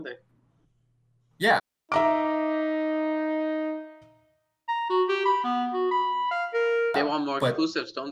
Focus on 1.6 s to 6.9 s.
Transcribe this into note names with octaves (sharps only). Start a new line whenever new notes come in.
D#4 E5 A#5 D6
A#5
F#4
G4
B5
B3
F#4
B5
F5
A#4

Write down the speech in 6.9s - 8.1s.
They want more exclusives, don't